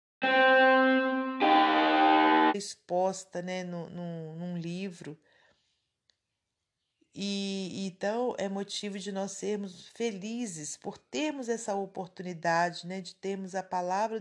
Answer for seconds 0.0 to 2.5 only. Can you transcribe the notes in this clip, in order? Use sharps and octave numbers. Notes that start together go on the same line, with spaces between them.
C4
D#4 G4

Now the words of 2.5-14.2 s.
exposta, né, no, no, num livro, e então é motivo de nós sermos felizes por termos essa oportunidade, né, de termos a palavra